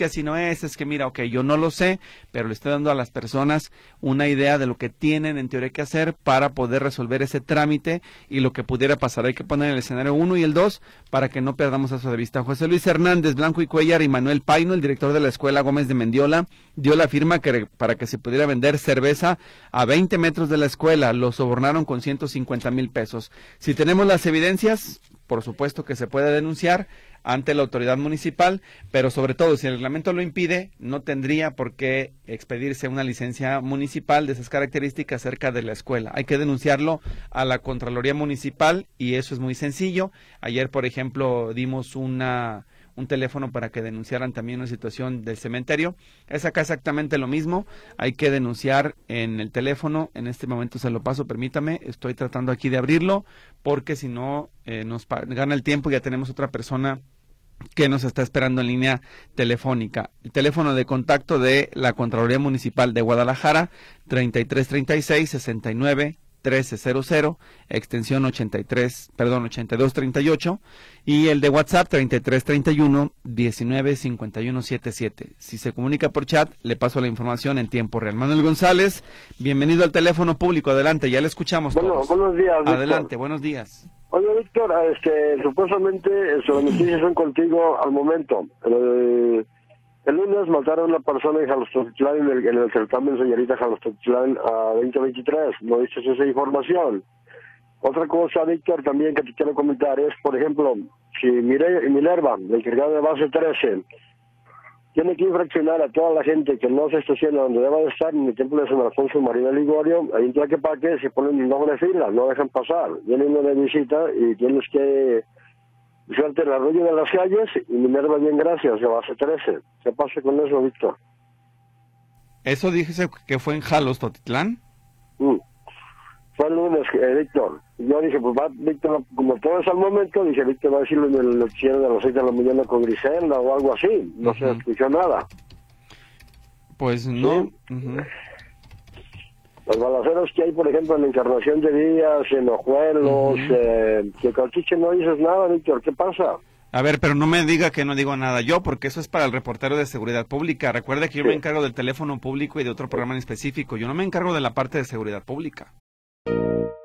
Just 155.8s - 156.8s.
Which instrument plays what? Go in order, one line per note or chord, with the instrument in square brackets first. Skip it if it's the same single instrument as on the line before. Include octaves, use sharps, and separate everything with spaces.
[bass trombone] A#1 [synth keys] A#4 D#5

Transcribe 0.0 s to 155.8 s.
que así no es, es que mira, ok, yo no lo sé, pero le estoy dando a las personas una idea de lo que tienen en teoría que hacer para poder resolver ese trámite y lo que pudiera pasar. Hay que poner el escenario 1 y el 2 para que no perdamos eso de vista. José Luis Hernández, Blanco y Cuellar y Manuel Paino, el director de la Escuela Gómez de Mendiola, dio la firma que para que se pudiera vender cerveza a 20 metros de la escuela lo sobornaron con 150 mil pesos. Si tenemos las evidencias, por supuesto que se puede denunciar ante la autoridad municipal, pero sobre todo si el reglamento lo impide, no tendría por qué expedirse una licencia municipal de esas características cerca de la escuela. Hay que denunciarlo a la Contraloría Municipal y eso es muy sencillo. Ayer, por ejemplo, dimos una un teléfono para que denunciaran también una situación del cementerio. Es acá exactamente lo mismo. Hay que denunciar en el teléfono. En este momento se lo paso, permítame. Estoy tratando aquí de abrirlo porque si no eh, nos gana el tiempo. Ya tenemos otra persona que nos está esperando en línea telefónica. El teléfono de contacto de la Contraloría Municipal de Guadalajara, 3336 69 1300, extensión 83, perdón, 8238 y el de WhatsApp 3331 195177. Si se comunica por chat, le paso la información en tiempo real. Manuel González, bienvenido al teléfono público. Adelante, ya le escuchamos. Bueno, buenos días. Adelante, buenos días. Oye, Víctor, este, supuestamente las noticias son contigo al momento. Eh, el lunes mataron a una persona en Jalostotitlán, en el, en el certamen señorita Jalostotitlán a 2023. ¿No dices esa información? Otra cosa, Víctor, también que te quiero comentar es, por ejemplo, si Minerva, el encargado de base 13, tiene que infraccionar a toda la gente que no se estaciona donde deba de estar en el templo de San Alfonso María Ligorio, ahí en Tlaquepaque se ponen en doble fila, no dejan pasar. Viene uno de visita y tienes que Suerte el arroyo de las calles y Minerva bien gracias, de base 13. ¿Qué pasa con eso, Víctor? ¿Eso dijese que fue en Jalos, Totitlán? Mm. Fue el lunes, eh, Víctor. Yo dije, pues va, Víctor, como todo es al momento, dije, Víctor va a decirlo en el noticiero de las 6 de la mañana con Griselda o algo así. No se escuchó nada. Pues no los balaceros que hay, por ejemplo, en la Encarnación de Díaz, en Ojuelos, eh, que Calchiche no dices nada, Víctor, ¿qué pasa? A ver, pero no me diga que no digo nada yo, porque eso es para el reportero de seguridad pública. Recuerde que yo me encargo del teléfono público y de otro programa en específico. Yo no me encargo de la parte de seguridad pública.